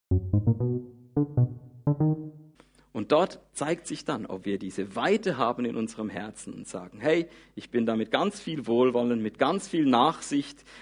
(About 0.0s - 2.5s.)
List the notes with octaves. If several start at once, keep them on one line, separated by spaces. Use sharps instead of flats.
F#2
G#2
A#2
B2
D3
B2
D3
D#3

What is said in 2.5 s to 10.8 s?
Und dort zeigt sich dann, ob wir diese Weite haben in unserem Herzen und sagen, hey, ich bin da mit ganz viel Wohlwollen, mit ganz viel Nachsicht